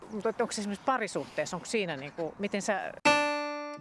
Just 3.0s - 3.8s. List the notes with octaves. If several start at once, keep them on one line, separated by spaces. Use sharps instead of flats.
D4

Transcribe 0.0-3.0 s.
mutta onko se esimerkiksi parisuhteessa, onko siinä, niin kuin, miten sä